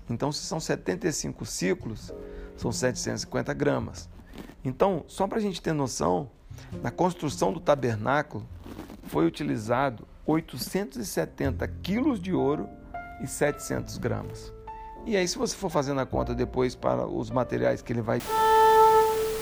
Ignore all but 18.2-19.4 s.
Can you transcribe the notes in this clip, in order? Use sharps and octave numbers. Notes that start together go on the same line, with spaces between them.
A4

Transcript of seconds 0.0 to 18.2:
Então, se são 75 ciclos, são 750 gramas. Então, só para a gente ter noção, na construção do tabernáculo foi utilizado 870 quilos de ouro e 700 gramas. E aí, se você for fazendo a conta depois para os materiais que ele vai